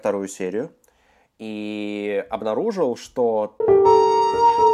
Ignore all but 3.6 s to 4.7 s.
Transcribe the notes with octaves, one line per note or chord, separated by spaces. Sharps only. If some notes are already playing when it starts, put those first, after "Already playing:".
Already playing: A4 A#4
G4
A4 A#5
A#4
A4